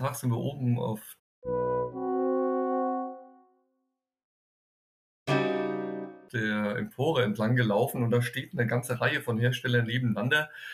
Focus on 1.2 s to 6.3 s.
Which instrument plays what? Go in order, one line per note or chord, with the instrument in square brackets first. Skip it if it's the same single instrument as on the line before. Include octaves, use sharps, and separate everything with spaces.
[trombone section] B1 B4
C4 F#4
[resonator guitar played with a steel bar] C#3 G3 C4 D#4 F#4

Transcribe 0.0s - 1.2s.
Tag sind wir oben auf